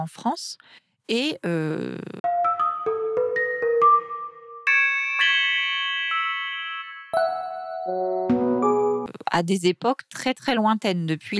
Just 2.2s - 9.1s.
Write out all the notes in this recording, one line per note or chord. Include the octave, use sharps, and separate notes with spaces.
F5
E6
D#6
A4
B4
A#6
A#4
D6
C#6 G#6 A6 C#7 D7 E7
C#6 G#6 A6 B6 F#7 G7
E6
E5 F#5
F#3
B3
G#4 D6